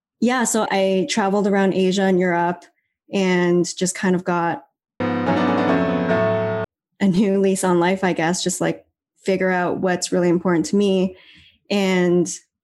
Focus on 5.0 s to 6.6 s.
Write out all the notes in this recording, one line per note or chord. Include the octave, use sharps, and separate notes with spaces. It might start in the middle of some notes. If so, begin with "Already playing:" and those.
Already playing: G#2 F3 B3
G#2 F#3 A3 C#4
B3 D4
A3 C#4
B3 D4
F2 C#3 F#3 A3 C#4
B3
A2 F#3 A3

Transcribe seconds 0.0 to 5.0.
yeah, so I traveled around Asia and Europe and just kind of got